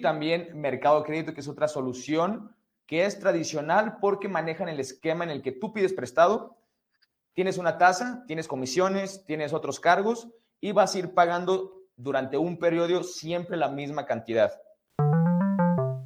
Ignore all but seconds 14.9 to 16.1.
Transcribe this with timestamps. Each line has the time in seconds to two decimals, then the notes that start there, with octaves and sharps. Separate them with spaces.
14.99 D3
15.13 E3
15.26 F3
15.41 G3
15.59 F3
15.78 C3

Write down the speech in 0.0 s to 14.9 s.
también mercado de crédito, que es otra solución que es tradicional porque manejan el esquema en el que tú pides prestado, tienes una tasa, tienes comisiones, tienes otros cargos y vas a ir pagando durante un periodo siempre la misma cantidad.